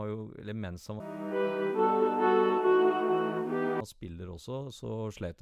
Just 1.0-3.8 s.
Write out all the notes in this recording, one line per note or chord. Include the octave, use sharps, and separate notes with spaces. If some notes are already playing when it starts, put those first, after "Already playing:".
Already playing: E3 G3 D#4
G4 B4
G3 B3 D#4 F#4 A4
F#4 A4
E3 A3 D#4 F#4
F#4
E3 B3 D#4 G4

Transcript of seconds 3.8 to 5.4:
var spiller også, så slet